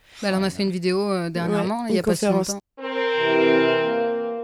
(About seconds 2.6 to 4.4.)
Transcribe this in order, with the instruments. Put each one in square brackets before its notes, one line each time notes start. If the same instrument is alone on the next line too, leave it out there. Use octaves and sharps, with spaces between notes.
[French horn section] C4 A#4
[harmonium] C3 E3
A#3